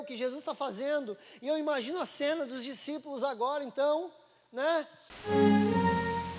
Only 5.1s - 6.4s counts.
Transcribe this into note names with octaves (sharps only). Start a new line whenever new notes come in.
G#2 F#3 C#4 G#4
F2 C3 F#3 C4 A#4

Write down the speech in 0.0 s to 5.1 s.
o que Jesus está fazendo. E eu imagino a cena dos discípulos agora, então, né?